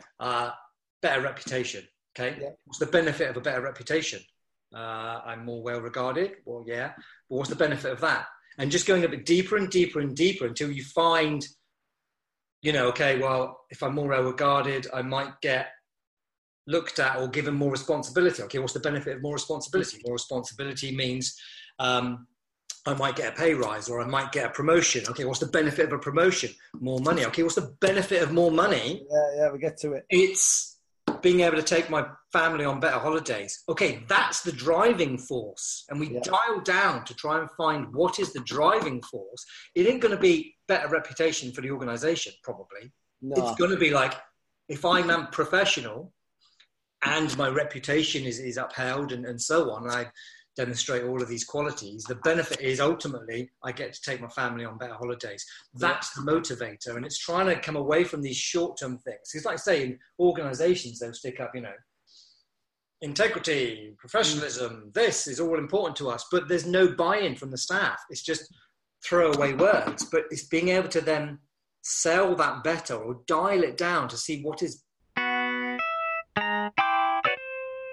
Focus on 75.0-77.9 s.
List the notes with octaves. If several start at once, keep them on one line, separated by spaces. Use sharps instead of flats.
B3 F#4
E5
G#3 A#5
E4 G5 C6 D6 G6
F#4 B4 C#5 D5 E6
C5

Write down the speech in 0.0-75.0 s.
uh, better reputation okay yeah. what's the benefit of a better reputation uh, i'm more well regarded well yeah but what's the benefit of that and just going a bit deeper and deeper and deeper until you find you know, okay, well, if I'm more well regarded, I might get looked at or given more responsibility. Okay, what's the benefit of more responsibility? More responsibility means um, I might get a pay rise or I might get a promotion. Okay, what's the benefit of a promotion? More money. Okay, what's the benefit of more money? Yeah, yeah, we get to it. It's being able to take my family on better holidays. Okay, that's the driving force. And we yeah. dial down to try and find what is the driving force. It ain't going to be better reputation for the organization, probably. No. It's going to be like, if I'm a professional and my reputation is, is upheld and, and so on, I demonstrate all of these qualities. The benefit is ultimately I get to take my family on better holidays. That's the motivator. And it's trying to come away from these short term things. Because, like I say, in organizations, they'll stick up, you know, integrity, professionalism, mm. this is all important to us. But there's no buy in from the staff. It's just throwaway words. But it's being able to then sell that better or dial it down to see what is